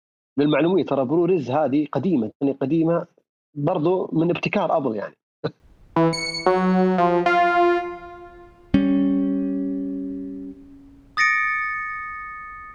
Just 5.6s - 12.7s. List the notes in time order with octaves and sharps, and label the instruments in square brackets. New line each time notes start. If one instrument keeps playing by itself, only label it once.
[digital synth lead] E3
C#7
F#3
F3
F4
[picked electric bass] G3 C#4
[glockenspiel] D#6 A6 A#6 C#7 D7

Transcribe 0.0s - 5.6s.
للمعلومية ترى ProRes هذه قديمة تقنيه قديمة برضو من ابتكار أبل يعني.